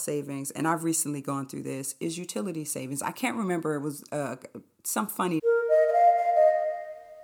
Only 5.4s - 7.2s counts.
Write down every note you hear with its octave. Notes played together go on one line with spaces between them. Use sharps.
A#4
D#5
D#5
F5
F5
D#5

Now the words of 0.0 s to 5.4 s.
savings, and I've recently gone through this is utility savings. I can't remember it was uh, some funny